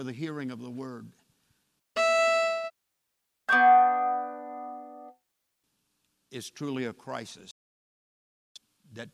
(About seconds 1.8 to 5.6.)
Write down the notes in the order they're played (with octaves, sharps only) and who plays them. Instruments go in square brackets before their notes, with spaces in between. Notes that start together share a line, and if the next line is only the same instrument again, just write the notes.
[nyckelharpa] E5
[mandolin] B3 D4 C#6 G6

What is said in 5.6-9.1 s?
is truly a crisis that